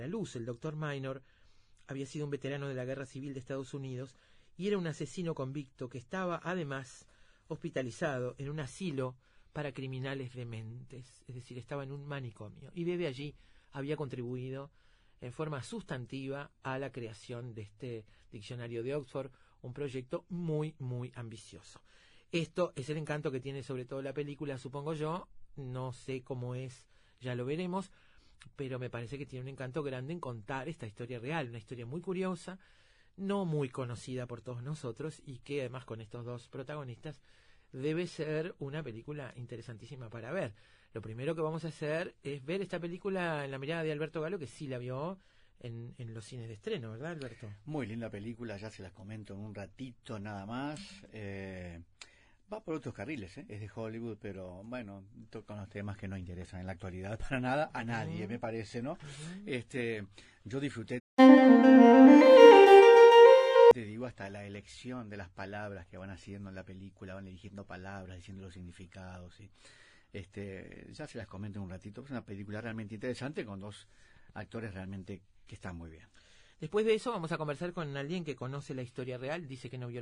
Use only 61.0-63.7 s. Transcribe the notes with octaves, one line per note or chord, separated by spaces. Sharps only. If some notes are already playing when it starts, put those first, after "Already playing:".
C4
D4
C4
A#3
C4
A#3
C4
D4
C5
A#4
G4
G4
A#4
A#4
A#4
C5
A#4